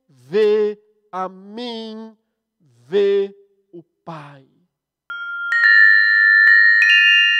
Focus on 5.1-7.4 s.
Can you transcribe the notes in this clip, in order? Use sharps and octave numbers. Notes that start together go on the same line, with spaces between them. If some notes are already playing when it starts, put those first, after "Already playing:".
Already playing: F6
A#6
A6
A#6
D#7
F7